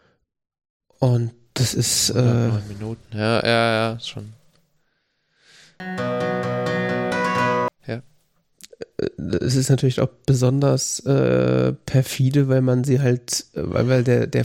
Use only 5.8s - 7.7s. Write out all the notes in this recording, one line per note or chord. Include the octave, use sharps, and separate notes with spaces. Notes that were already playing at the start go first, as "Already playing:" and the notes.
Already playing: F#3
B2
F#3
B2
F#3
B2
F#3 B4
C#5
B2 B4